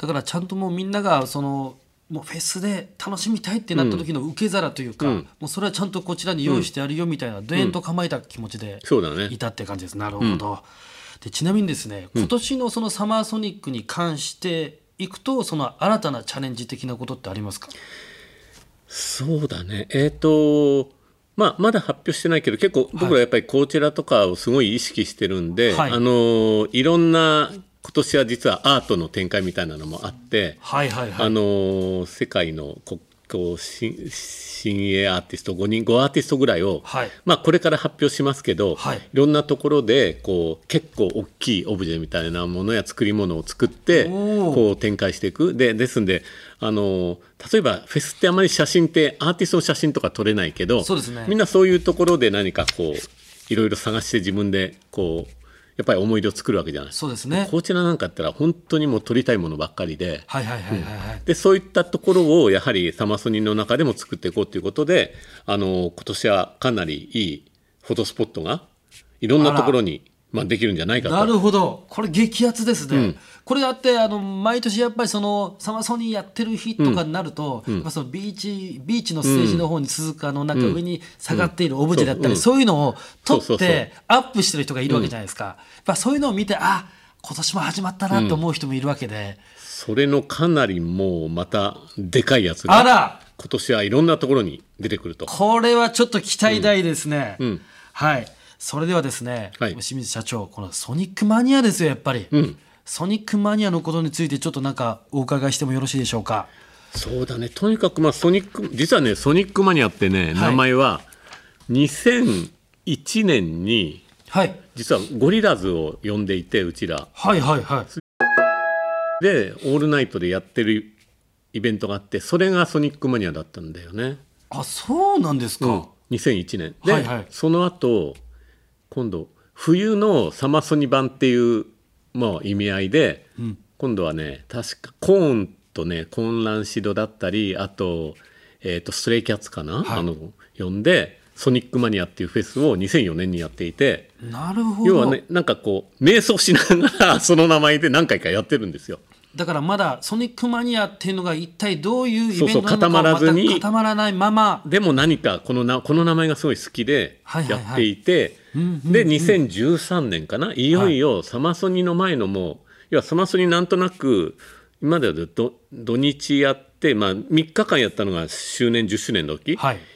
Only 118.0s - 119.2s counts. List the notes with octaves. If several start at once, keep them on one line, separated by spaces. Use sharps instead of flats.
G#5
E5